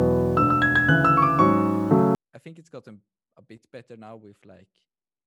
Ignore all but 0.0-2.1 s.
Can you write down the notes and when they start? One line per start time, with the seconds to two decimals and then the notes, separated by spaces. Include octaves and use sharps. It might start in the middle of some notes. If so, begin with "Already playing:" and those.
Already playing: E1 E2 B2 F#3 B3
0.37 E1 D2 D3 E6
0.50 E6
0.62 G#6
0.75 G#6
0.88 D2 C#3 E3 F#6
1.04 E6
1.17 C#6
1.22 D6
1.39 G#2 F#3 C#4 C#6
1.91 C#3 F#3 A3